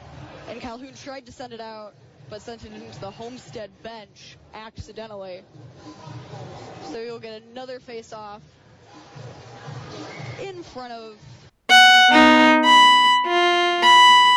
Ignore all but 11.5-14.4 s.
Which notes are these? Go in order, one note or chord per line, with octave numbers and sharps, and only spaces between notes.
F#5
B3 D#4
B5
F4
B5